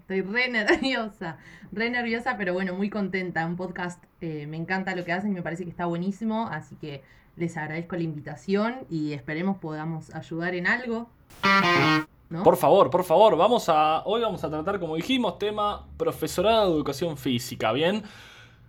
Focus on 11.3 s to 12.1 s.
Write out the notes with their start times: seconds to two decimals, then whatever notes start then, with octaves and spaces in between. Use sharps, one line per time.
11.45 G3
11.64 F3
11.76 C#3
11.82 D#3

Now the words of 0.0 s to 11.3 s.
Estoy re nerviosa. Re nerviosa, pero bueno, muy contenta. Un podcast, eh, me encanta lo que hacen, me parece que está buenísimo. Así que les agradezco la invitación y esperemos podamos ayudar en algo.